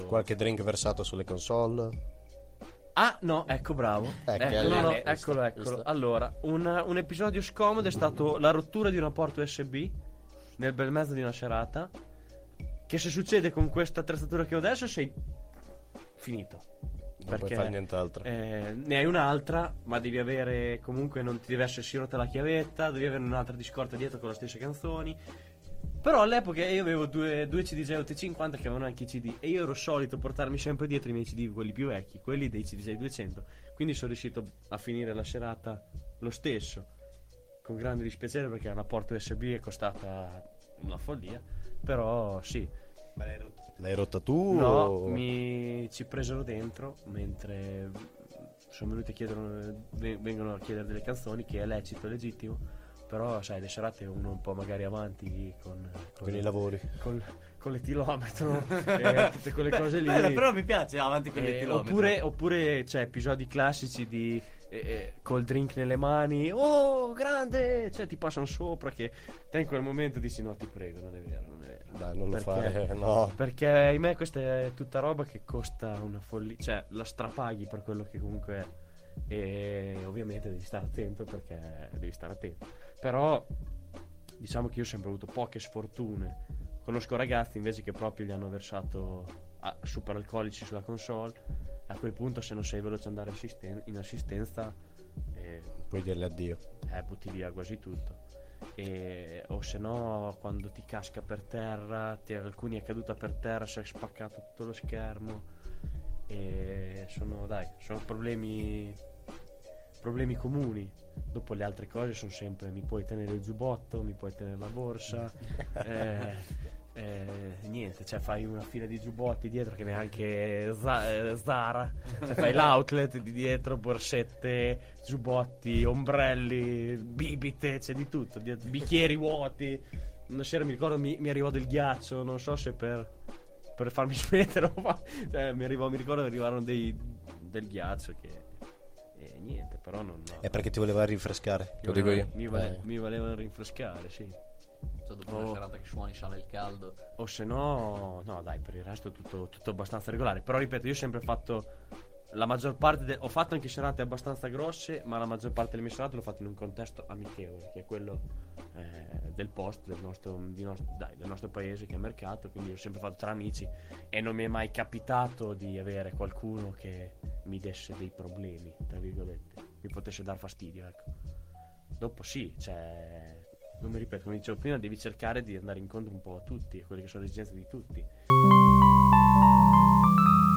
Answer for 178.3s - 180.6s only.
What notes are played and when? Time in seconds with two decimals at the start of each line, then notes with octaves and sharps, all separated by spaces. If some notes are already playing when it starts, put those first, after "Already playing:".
Already playing: C3 C#6
178.44 G3
178.51 C6
178.67 C2
178.82 B5
178.89 C2
179.12 G3 A5
179.35 G3
179.42 A#5
179.58 E3
179.73 C6
179.80 G3
180.03 E3 D6
180.18 E6
180.26 F2 D#6